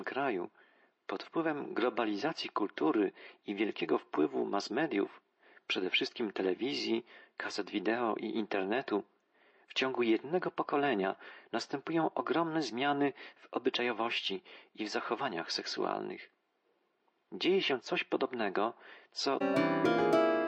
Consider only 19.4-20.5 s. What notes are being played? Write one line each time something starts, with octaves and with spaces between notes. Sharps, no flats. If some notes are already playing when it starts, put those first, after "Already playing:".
Already playing: G3 C4 C#4
E3 D4
A#3 F4
G#4
E4